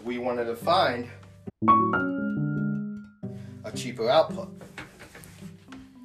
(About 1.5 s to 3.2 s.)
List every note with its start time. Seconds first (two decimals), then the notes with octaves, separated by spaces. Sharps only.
1.62 A2
1.68 C#6
1.80 F#3
1.93 F6
1.99 C#4
2.18 G#3
2.37 D3
2.56 G#3